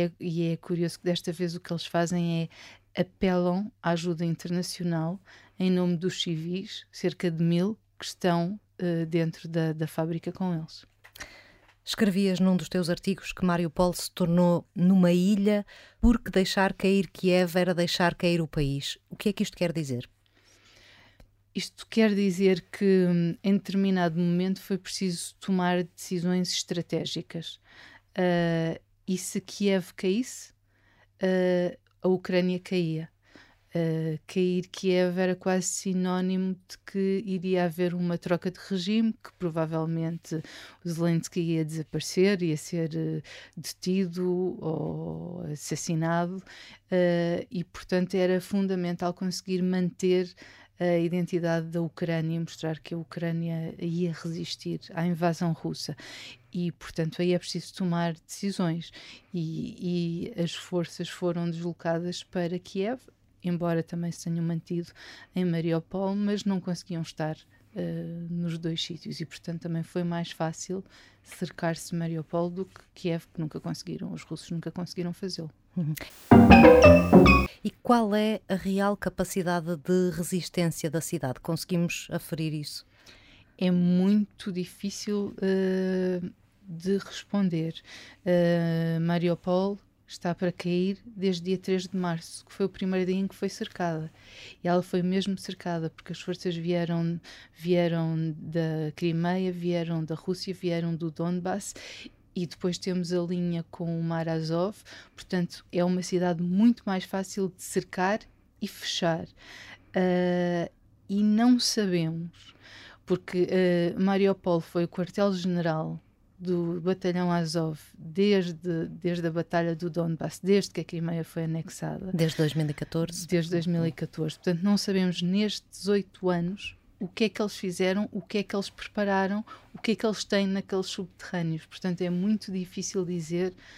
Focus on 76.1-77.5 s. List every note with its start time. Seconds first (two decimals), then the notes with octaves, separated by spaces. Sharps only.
76.31 G2 B2 A#3 G4 F5
76.49 D2 F#3 A#3 G5 D#7
76.63 D#4 B4 C5
76.82 F2 D5 E7
77.13 C#3 F3 F#3
77.24 C2 C#6 D#7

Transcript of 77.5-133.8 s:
E qual é a real capacidade de resistência da cidade? Conseguimos aferir isso? É muito difícil uh, de responder. Uh, Mariupol está para cair desde dia 3 de março, que foi o primeiro dia em que foi cercada. E ela foi mesmo cercada porque as forças vieram vieram da Crimeia, vieram da Rússia, vieram do Donbass e depois temos a linha com o Mar Azov, portanto é uma cidade muito mais fácil de cercar e fechar. Uh, e não sabemos, porque uh, Mariupol foi o quartel-general do batalhão Azov desde, desde a batalha do Donbass, desde que a Crimeia foi anexada. Desde 2014? Desde 2014. Portanto, não sabemos nestes oito anos o que é que eles fizeram, o que é que eles prepararam, o que é que eles têm naqueles subterrâneos. Portanto, é muito difícil dizer